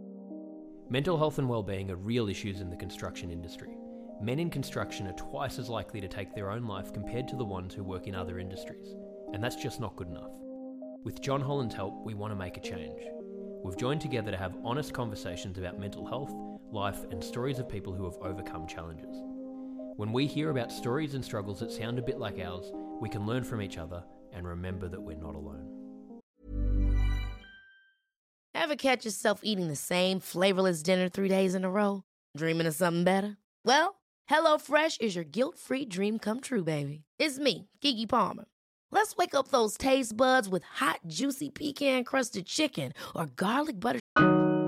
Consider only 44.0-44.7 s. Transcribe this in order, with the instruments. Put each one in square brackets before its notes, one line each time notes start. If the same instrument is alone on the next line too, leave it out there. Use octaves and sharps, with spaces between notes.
[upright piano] D#3 F#3 D#6 F#6